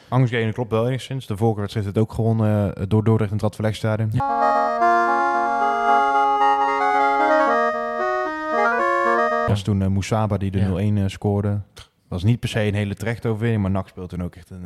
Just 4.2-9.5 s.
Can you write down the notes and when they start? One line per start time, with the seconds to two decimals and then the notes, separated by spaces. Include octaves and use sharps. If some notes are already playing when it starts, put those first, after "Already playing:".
Already playing: C#4
4.29 A#3
4.41 D#5
4.54 A#3
4.81 F4 F5
5.07 C#4
5.34 A#3
5.61 G#4
5.87 C#4
6.14 G#4
6.40 C#4 A#5
6.61 A#5
6.67 G#4
6.80 F#5
6.94 C#4
7.00 F5
7.19 D#4 F5
7.30 D#5
7.39 C#5
7.47 A#3 D#5
7.73 A#3
7.99 F#4
8.25 D#4
8.52 A#3 G#4
8.64 A#4
8.71 B4
8.78 F4 C#5
9.05 A#3
9.18 D#5
9.31 A#3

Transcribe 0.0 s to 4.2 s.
Angstgene klopt wel enigszins. De vorige wedstrijd heeft het ook gewonnen eh, door Dordrecht in het Radverlegstadion. Ja.